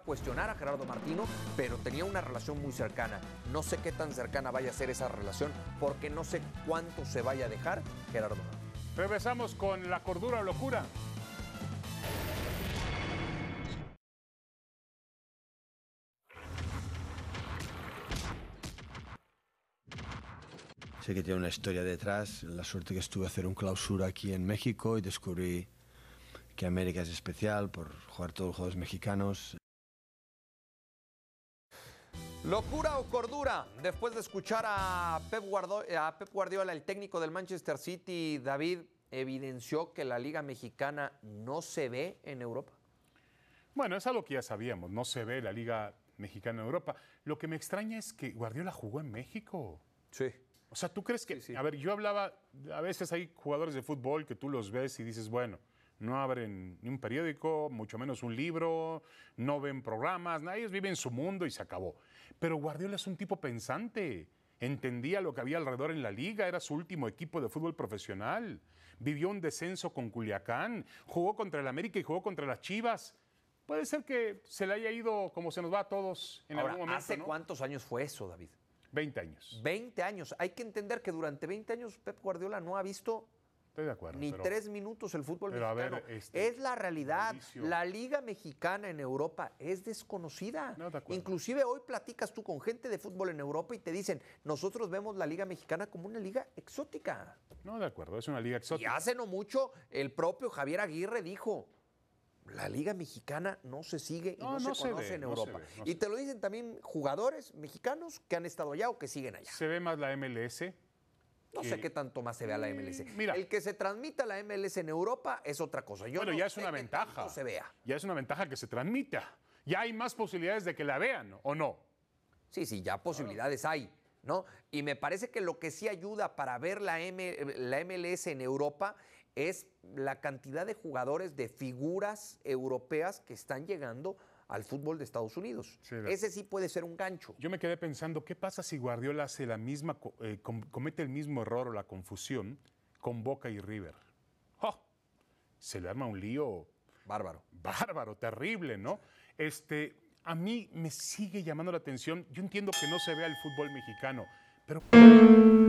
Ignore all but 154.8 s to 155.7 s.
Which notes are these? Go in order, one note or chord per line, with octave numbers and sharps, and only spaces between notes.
A#3
A3